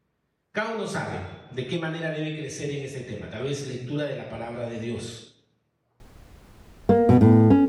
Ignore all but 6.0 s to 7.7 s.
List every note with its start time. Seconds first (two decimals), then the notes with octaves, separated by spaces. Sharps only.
6.89 A#3
7.09 B2
7.21 A2
7.50 C#4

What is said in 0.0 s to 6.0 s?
Cada uno sabe de qué manera debe crecer en ese tema. Tal vez lectura de la palabra de Dios.